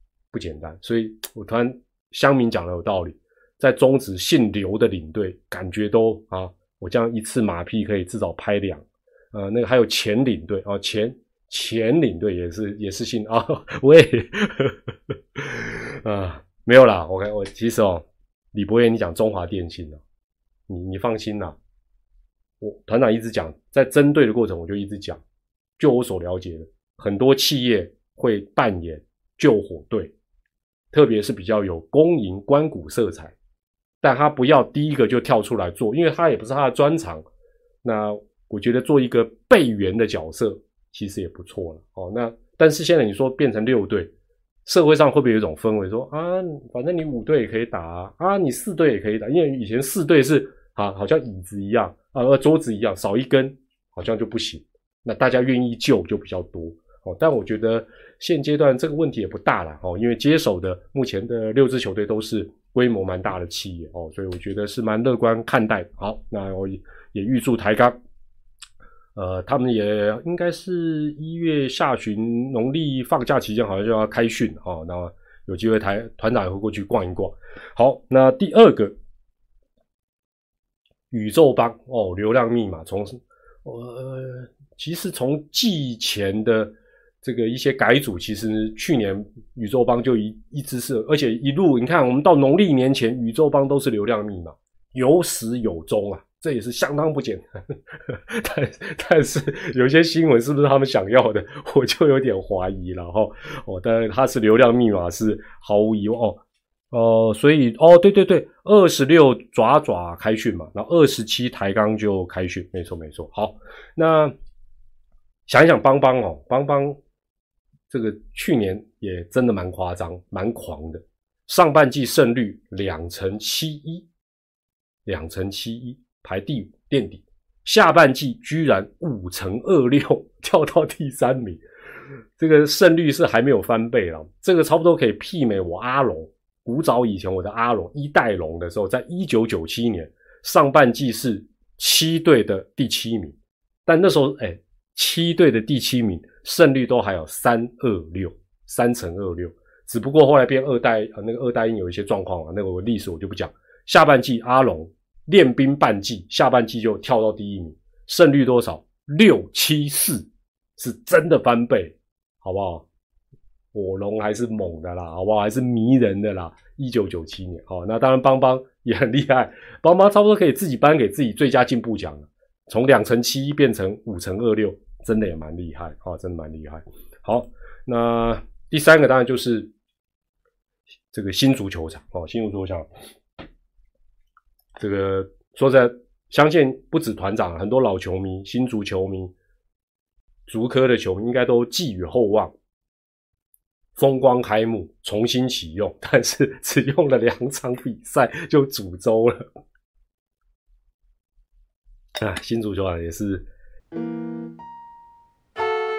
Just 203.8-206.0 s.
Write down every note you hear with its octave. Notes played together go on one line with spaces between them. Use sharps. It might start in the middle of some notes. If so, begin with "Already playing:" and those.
E3 A#3
A#5
F#4 A4 F5 A5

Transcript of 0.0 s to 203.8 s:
不简单。所以我突然乡民讲的有道理，在中职姓刘的领队，感觉都啊，我这样一次马屁可以至少拍两。呃，那个还有前领队啊，前前领队也是也是姓 啊，喂，啊，没有啦。我看我其实哦，李博彦，你讲中华电信啊。你你放心啦，我团长一直讲，在针对的过程，我就一直讲，就我所了解的，很多企业会扮演救火队，特别是比较有公营关谷色彩，但他不要第一个就跳出来做，因为他也不是他的专长。那我觉得做一个备援的角色，其实也不错了。哦，那但是现在你说变成六队。社会上会不会有一种氛围，说啊，反正你五队也可以打啊，你四队也可以打，因为以前四队是啊，好像椅子一样啊，桌子一样，少一根好像就不行。那大家愿意救就比较多哦。但我觉得现阶段这个问题也不大了哦，因为接手的目前的六支球队都是规模蛮大的企业哦，所以我觉得是蛮乐观看待。好，那我也预祝台钢。呃，他们也应该是一月下旬农历放假期间，好像就要开训啊。那有机会台团长也会过去逛一逛。好，那第二个宇宙帮哦，流量密码从呃，其实从季前的这个一些改组，其实去年宇宙帮就一一直是，而且一路你看，我们到农历年前，宇宙帮都是流量密码，有始有终啊。这也是相当不简单，但但是有些新闻是不是他们想要的，我就有点怀疑了哈。哦，但它是流量密码是毫无疑问哦哦，所以哦对对对，二十六爪爪开训嘛，然后二十七抬杠就开训，没错没错。好，那想一想邦邦哦，邦邦这个去年也真的蛮夸张蛮狂的，上半季胜率两成七一，两成七一。排第五垫底，下半季居然五成二六跳到第三名，这个胜率是还没有翻倍了。这个差不多可以媲美我阿龙古早以前我的阿龙一代龙的时候，在一九九七年上半季是七队的第七名，但那时候哎七队的第七名胜率都还有三二六三乘二六，只不过后来变二代呃那个二代因有一些状况啊，那个我历史我就不讲。下半季阿龙。练兵半季，下半季就跳到第一名，胜率多少？六七四，是真的翻倍，好不好？火龙还是猛的啦，好不好？还是迷人的啦。一九九七年，好，那当然邦邦也很厉害，邦邦差不多可以自己颁给自己最佳进步奖了，从两成七变成五成二六，真的也蛮厉害，啊，真的蛮厉害。好，那第三个当然就是这个新足球场，哦，新足球场。这个说在，相信不止团长，很多老球迷、新足球迷、足科的球迷应该都寄予厚望。风光开幕，重新启用， 但是只用了两场比赛就煮粥了。啊，新足球啊也是